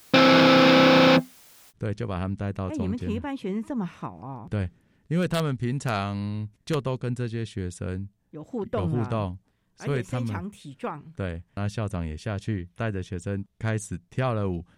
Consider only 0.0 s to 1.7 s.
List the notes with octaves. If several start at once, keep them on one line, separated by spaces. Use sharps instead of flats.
E3 C4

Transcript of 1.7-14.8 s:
对，就把他们带到中间。你们体育班学生这么好哦？对，因为他们平常就都跟这些学生有互动，有互动，所以身强体壮。对，那校长也下去带着学生开始跳了舞。